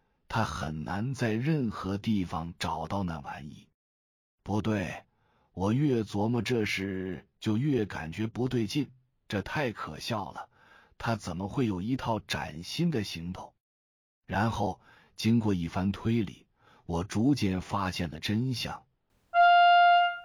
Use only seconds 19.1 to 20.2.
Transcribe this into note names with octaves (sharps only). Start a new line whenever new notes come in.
F5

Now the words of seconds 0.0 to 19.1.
他很难在任何地方找到那玩意。不对，我越琢磨这事，就越感觉不对劲。这太可笑了，他怎么会有一套崭新的行头？然后经过一番推理，我逐渐发现了真相。